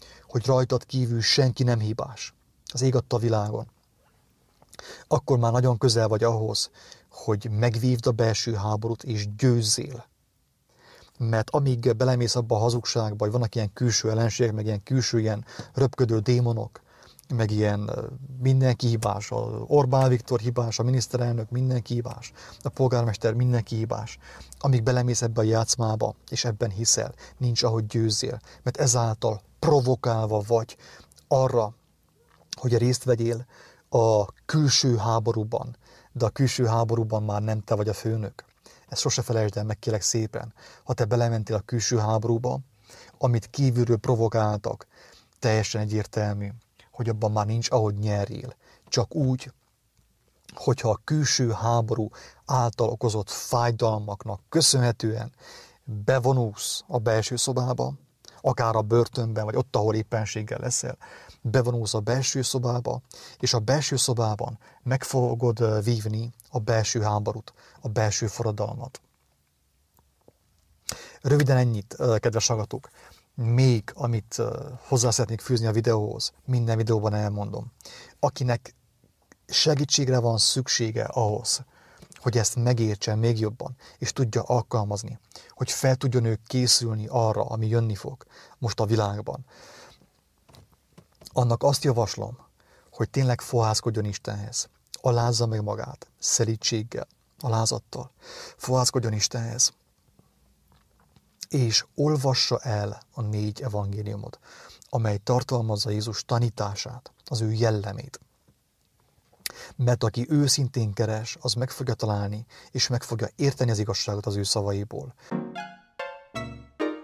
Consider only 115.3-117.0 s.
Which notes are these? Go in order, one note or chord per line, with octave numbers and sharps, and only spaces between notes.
D#3 F#3 A#3 C4
F5 G#5 F#6
C5 C#5 F5 A5
C#2 A#2 E5 C#6 E6 B6
D#4 F4 G#4 A#4 D5 A#5